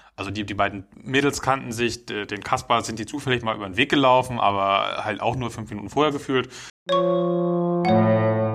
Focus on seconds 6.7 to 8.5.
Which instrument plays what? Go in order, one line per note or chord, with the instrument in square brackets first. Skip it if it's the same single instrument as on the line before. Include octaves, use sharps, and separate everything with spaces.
[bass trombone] F3 [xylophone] C#5 C#6
[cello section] A2 [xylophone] C#5 F#5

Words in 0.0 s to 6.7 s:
also die, die beiden Mädels kannten sich, den Kaspar sind die zufällig mal über den Weg gelaufen, aber halt auch nur fünf Minuten vorher gefühlt.